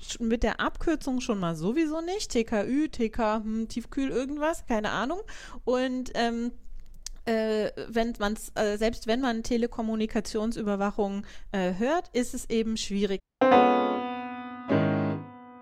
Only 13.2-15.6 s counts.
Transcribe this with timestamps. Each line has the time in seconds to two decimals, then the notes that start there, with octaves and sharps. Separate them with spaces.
13.41 C4
13.51 G#3 B3 C#4 F4 A4 C#5
14.68 G#2 D#3 G#3 C#4 E4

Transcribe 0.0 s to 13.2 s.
mit der Abkürzung schon mal sowieso nicht. TKÜ, TK, hm, Tiefkühl, irgendwas, keine Ahnung. Und ähm, äh, wenn man äh, selbst wenn man Telekommunikationsüberwachung äh, hört, ist es eben schwierig.